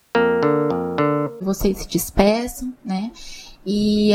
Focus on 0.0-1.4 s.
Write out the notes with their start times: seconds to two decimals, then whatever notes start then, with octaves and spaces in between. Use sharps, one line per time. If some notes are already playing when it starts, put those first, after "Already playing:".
0.15 F2 A#3
0.43 D3
0.70 F2
0.98 D3